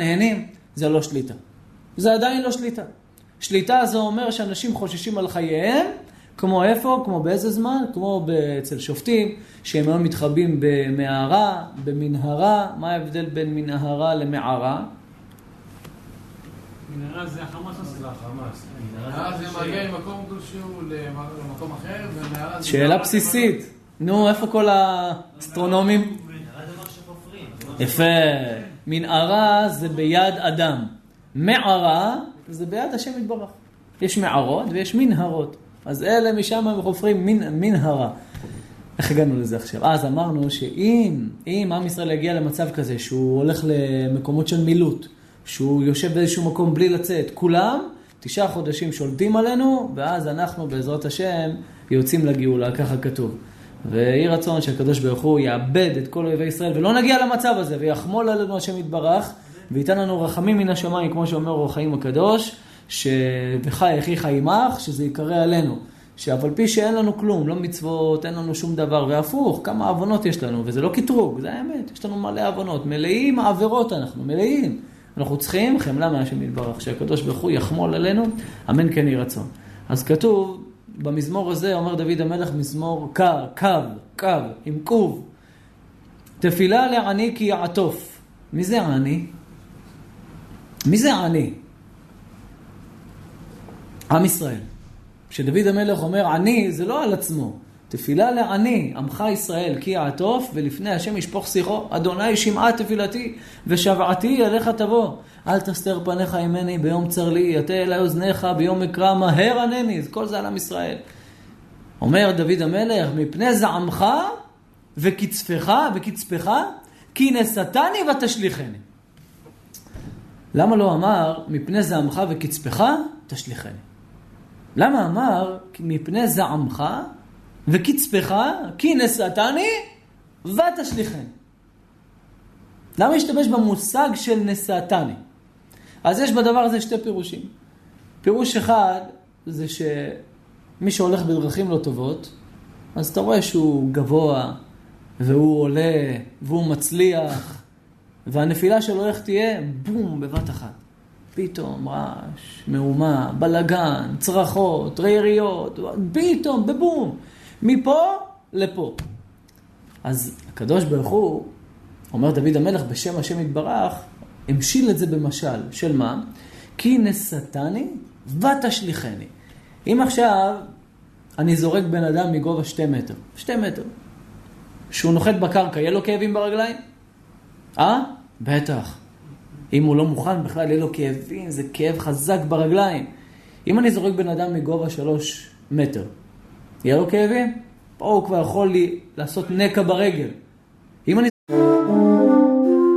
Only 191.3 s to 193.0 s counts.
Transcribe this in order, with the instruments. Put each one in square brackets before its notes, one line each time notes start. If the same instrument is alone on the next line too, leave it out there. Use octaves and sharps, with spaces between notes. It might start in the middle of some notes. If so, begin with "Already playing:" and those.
[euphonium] D3 [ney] E4
[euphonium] G#3 [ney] D4
[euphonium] C4
[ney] F4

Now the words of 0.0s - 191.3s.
נהנים, זה לא שליטה. זה עדיין לא שליטה. שליטה זה אומר שאנשים חוששים על חייהם, כמו איפה? כמו באיזה זמן? כמו אצל שופטים, שהם היום מתחבאים במערה, במנהרה. מה ההבדל בין מנהרה למערה? מנהרה זה החמאס זה החמאס? מנהרה זה מגיע ממקום כלשהו למקום אחר, ומערה זה... שאלה בסיסית. נו, איפה כל האסטרונומים? יפה. מנהרה זה ביד אדם. מערה זה ביד השם יתברך. יש מערות ויש מנהרות. אז אלה משם הם חופרים מנהרה. איך הגענו לזה עכשיו? אז אמרנו שאם אם עם ישראל יגיע למצב כזה שהוא הולך למקומות של מילוט, שהוא יושב באיזשהו מקום בלי לצאת, כולם תשעה חודשים שולטים עלינו, ואז אנחנו בעזרת השם יוצאים לגאולה, ככה כתוב. ויהי רצון שהקדוש ברוך הוא יאבד את כל אויבי ישראל ולא נגיע למצב הזה ויחמול עלינו השם יתברך וייתן לנו רחמים מן השמיים כמו שאומר אור החיים הקדוש ש"וחי אחיך עמך" שזה ייקרא עלינו שאף על פי שאין לנו כלום, לא מצוות, אין לנו שום דבר, והפוך, כמה עוונות יש לנו, וזה לא קטרוג, זה האמת, יש לנו מלא עוונות, מלאים עבירות אנחנו, מלאים. אנחנו צריכים חמלה מהשם יתברך, שהקדוש ברוך הוא יחמול עלינו, אמן כן יהי רצון. אז כתוב, במזמור הזה אומר דוד המלך מזמור קר, קו, קו, עם קוב. תפילה לעני כי יעטוף. מי זה עני? מי זה עני? עם ישראל. כשדוד המלך אומר עני, זה לא על עצמו. תפילה לעני, עמך ישראל כי יעטוף, ולפני השם ישפוך שיחו. אדוני שמעה תפילתי, ושוועתי אליך תבוא. אל תסתר פניך ממני ביום צר לי, יטה אלי אוזניך ביום אקרא, מהר ענני. כל זה על עם ישראל. אומר דוד המלך, מפני זעמך וקצפך, וקצפך, כי נשאתני ותשליכני. למה לא אמר, מפני זעמך וקצפך, תשליכני? למה אמר, מפני זעמך וקצפך, כי נשאתני ותשליכני. למה השתמש במושג של נשאתני? אז יש בדבר הזה שתי פירושים. פירוש אחד זה שמי שהולך בדרכים לא טובות, אז אתה רואה שהוא גבוה, והוא עולה, והוא מצליח, והנפילה שלו איך תהיה? בום, בבת אחת. פתאום רעש, מהומה, בלגן, צרחות, יריות, פתאום, בבום. מפה לפה. אז הקדוש ברוך הוא, אומר דוד המלך בשם השם יתברך, המשיל את זה במשל, של מה? כי נשאתני ותשליכני. אם עכשיו אני זורק בן אדם מגובה שתי מטר, שתי מטר, שהוא נוחת בקרקע, יהיה לו כאבים ברגליים? אה? בטח. אם הוא לא מוכן בכלל, יהיה לו כאבים, זה כאב חזק ברגליים. אם אני זורק בן אדם מגובה שלוש מטר, יהיה לו כאבים? פה הוא כבר יכול לי לעשות נקע ברגל. אם אני